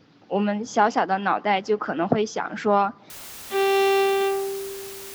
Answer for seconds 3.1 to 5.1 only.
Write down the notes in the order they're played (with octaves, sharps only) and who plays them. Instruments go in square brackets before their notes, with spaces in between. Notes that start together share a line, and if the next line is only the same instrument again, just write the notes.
[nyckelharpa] G4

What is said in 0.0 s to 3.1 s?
我们小小的脑袋就可能会想说，